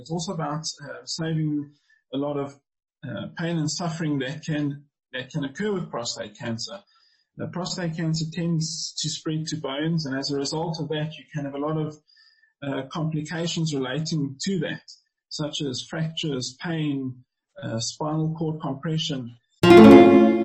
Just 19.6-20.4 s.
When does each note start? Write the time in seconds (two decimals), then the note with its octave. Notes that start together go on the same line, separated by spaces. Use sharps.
19.63 F3
19.70 F4
19.77 A3
19.84 C#4
19.91 F4